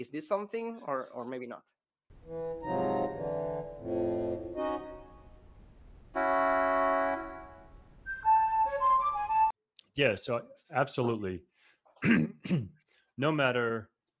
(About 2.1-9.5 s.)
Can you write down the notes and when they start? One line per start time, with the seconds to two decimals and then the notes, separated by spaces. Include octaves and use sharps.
2.24 E3
2.63 G#2 C3 F3 F#3 D#4 A#5
3.13 D3 E3
3.77 F2 A2
4.55 C#4 D#4 F#4 D#5
6.15 C#4 E4 F#4
8.06 G6
8.25 A5
8.65 C#5
8.81 C6
8.99 D6
9.14 G#5
9.29 A5